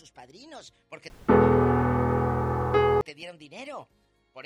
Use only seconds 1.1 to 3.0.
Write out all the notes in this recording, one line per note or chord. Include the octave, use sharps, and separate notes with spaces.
E1 E2 B2 G#3 B3 A4
G#4